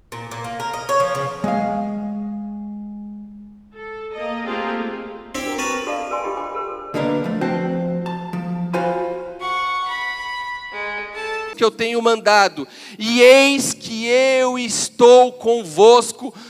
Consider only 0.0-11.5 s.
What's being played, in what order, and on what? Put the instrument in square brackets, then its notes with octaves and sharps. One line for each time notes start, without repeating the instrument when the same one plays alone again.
[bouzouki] A#2
A#2
A#3
A#4
D#5
C#5
F3
C#3
[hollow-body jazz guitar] G#3 F5
[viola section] A4
A#3 D#5
A3 A#3 C4 F4 G4 G#4
[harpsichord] C4 E4 G4 [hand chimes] D4
[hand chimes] F#4 A#4
[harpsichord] A#4 B4 A5 [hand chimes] C#6
[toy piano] F#4 A4 D5 D#5 F5 A5
A4 A#4 D5 G5 G#5 C6
D4 F4 G4 D#5 G5 B5
C5 G5 D6
A4 A#4 C5
[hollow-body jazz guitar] B2 D3 A#3 D4 A#4 B4
F3 A3
F3 C4 F#4 C5 G5 A5
A5
F3
F4 F#4 C5 F5 G#5 B5
[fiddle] F#5 C#6
B5
G#3
A4 A5